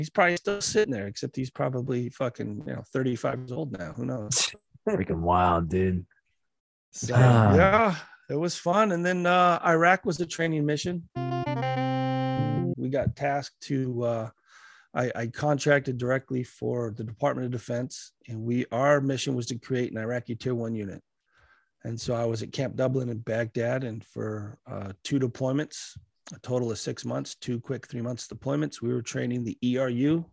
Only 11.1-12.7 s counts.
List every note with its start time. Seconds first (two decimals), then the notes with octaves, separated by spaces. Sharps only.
11.16 C3 F4
11.31 F4
11.46 C3 D4
11.56 A#3
11.62 C4
11.76 C4
12.37 A#2 D3
12.57 C3 F3